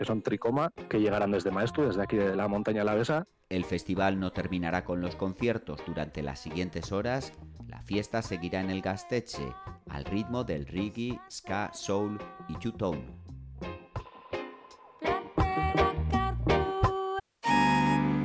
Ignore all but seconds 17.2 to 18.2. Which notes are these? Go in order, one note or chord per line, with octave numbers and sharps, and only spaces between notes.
D2 D3 G3 B3 G#5 A#5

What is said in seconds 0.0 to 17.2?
que son Tricoma, que llegarán desde Maestu, desde aquí de la montaña alavesa. El festival no terminará con los conciertos durante las siguientes horas la fiesta seguirá en el Gasteche, al ritmo del reggae, ska, soul y two-tone.